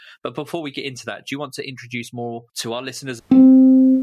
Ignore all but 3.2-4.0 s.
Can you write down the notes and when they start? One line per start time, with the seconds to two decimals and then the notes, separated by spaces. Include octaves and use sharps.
3.31 C4